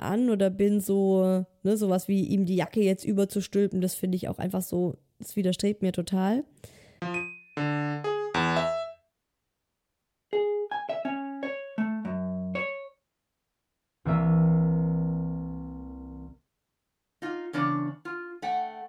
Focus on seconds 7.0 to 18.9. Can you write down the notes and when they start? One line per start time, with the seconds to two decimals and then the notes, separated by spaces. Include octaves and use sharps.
7.02 F3
7.14 D#7
7.57 D3
8.04 G#4
8.34 E2
8.56 E5
10.33 G#4
10.71 G#5
10.89 E5
11.05 C#4
11.43 C#5
11.78 A3
12.05 F#2
12.55 C#5
14.05 C2 E3 G3 A#3 E5 D#7
17.22 D#4 F4
17.53 E2 C#3 D4 C#5
18.05 F4
18.42 A3 F#5 G5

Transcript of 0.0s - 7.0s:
an oder bin so, ne, sowas wie ihm die Jacke jetzt überzustülpen, das finde ich auch einfach so, das widerstrebt mir total.